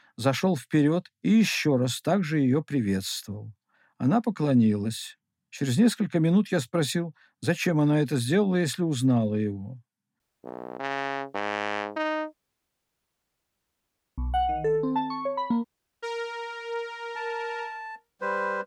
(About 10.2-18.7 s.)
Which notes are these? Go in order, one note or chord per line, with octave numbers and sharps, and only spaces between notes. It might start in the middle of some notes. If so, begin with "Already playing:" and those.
B1
C#3
G#2
D#4
B1
F#5
D#3
A4
C4
A5
C#6
C#5
B5
A#3
A#4
A5
G3 B4 C5